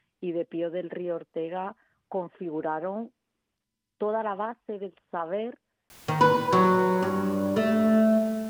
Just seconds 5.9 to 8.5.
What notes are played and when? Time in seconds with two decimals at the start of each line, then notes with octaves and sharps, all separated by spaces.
6.08 D#3
6.21 B4
6.53 F#3
7.02 G2
7.56 A3